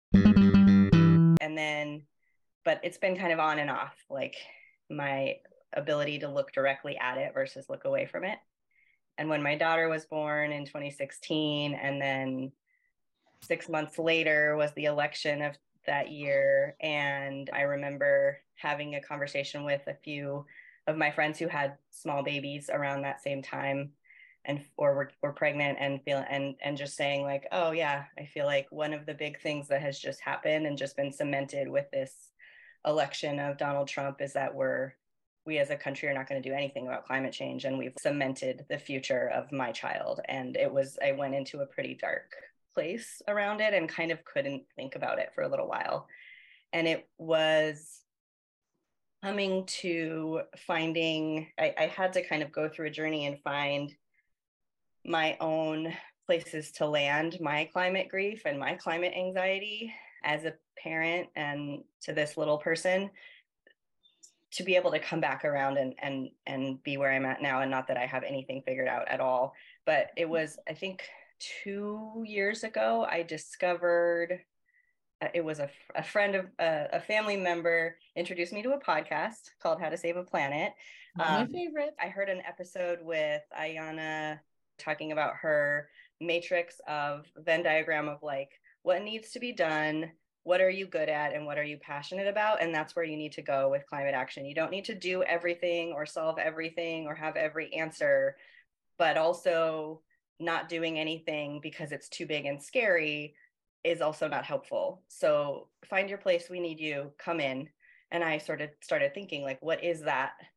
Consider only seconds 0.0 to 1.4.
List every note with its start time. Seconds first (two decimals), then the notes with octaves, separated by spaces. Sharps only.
0.14 G2 G3
0.25 G#3
0.36 G2 G3
0.54 G3
0.67 G2
0.92 G2 E3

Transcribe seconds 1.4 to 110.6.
And then but it's been kind of on and off like my ability to look directly at it versus look away from it. And when my daughter was born in 2016 and then six months later was the election of that year. And I remember having a conversation with a few of my friends who had small babies around that same time and or were, were pregnant and feel and and just saying like oh yeah i feel like one of the big things that has just happened and just been cemented with this election of donald trump is that we're we as a country are not going to do anything about climate change and we've cemented the future of my child and it was i went into a pretty dark place around it and kind of couldn't think about it for a little while. And it was coming to finding, I, I had to kind of go through a journey and find my own places to land my climate grief and my climate anxiety as a parent and to this little person to be able to come back around and and and be where I'm at now and not that I have anything figured out at all. But it was I think two years ago, I discovered it was a, a friend of uh, a family member introduced me to a podcast called How to Save a Planet. Um, my favorite. I heard an episode with Ayana talking about her matrix of Venn diagram of like what needs to be done what are you good at and what are you passionate about and that's where you need to go with climate action you don't need to do everything or solve everything or have every answer but also not doing anything because it's too big and scary is also not helpful so find your place we need you come in and i sort of started thinking like what is that